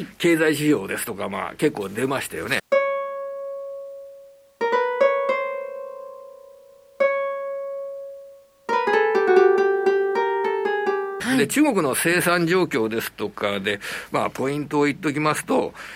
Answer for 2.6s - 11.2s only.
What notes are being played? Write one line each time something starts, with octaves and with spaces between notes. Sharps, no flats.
C#5
A#4
B4
C#5
C5
C#5
A#4 B4
G#4
A4
G4
F#4
G4
G4
G4
A#4
A4
G#4
G4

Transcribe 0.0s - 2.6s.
経済指標ですとか、まあ結構出ましたよね。